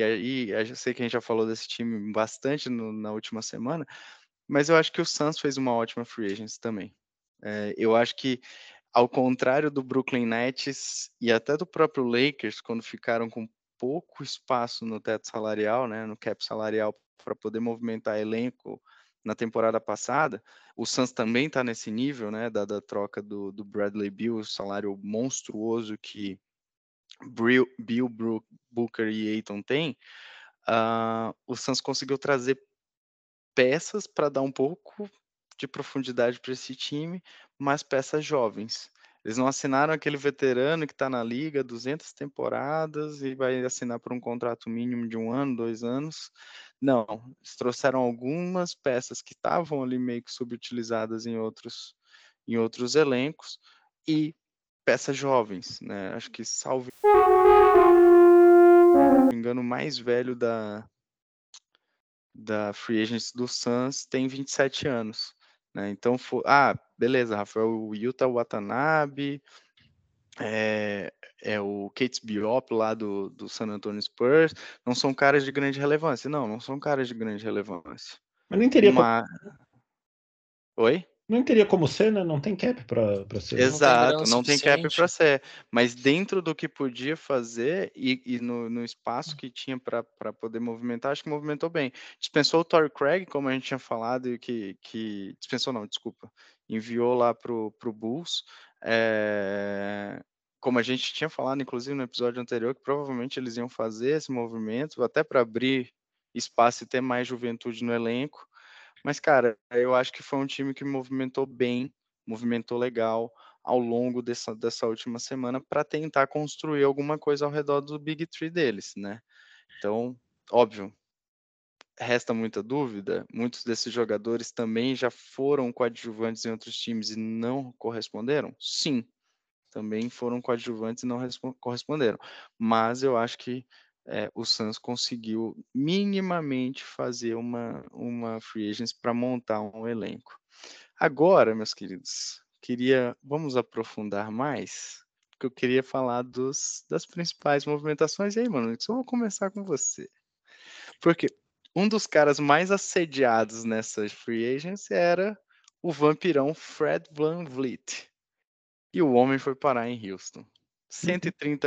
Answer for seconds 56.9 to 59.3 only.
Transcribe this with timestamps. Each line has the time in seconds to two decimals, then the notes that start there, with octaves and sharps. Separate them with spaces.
57.04 G#4
57.14 F#4
57.30 F#4
57.45 G#4
57.60 F#4
57.74 F4
58.94 C#4
59.09 C4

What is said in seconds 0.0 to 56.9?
aí eu sei que a gente já falou desse time bastante no, na última semana, mas eu acho que o Suns fez uma ótima free agency também. É, eu acho que ao contrário do Brooklyn Nets e até do próprio Lakers, quando ficaram com pouco espaço no teto salarial, né, no cap salarial, para poder movimentar elenco na temporada passada, o Suns também está nesse nível, né, da, da troca do, do, Bradley Bill, salário monstruoso que Bill, Bill Booker e Aiton têm, uh, o Suns conseguiu trazer peças para dar um pouco de profundidade para esse time, mas peças jovens. Eles não assinaram aquele veterano que está na liga 200 temporadas e vai assinar por um contrato mínimo de um ano, dois anos. Não, eles trouxeram algumas peças que estavam ali meio que subutilizadas em outros, em outros elencos e peças jovens, né? Acho que, salvo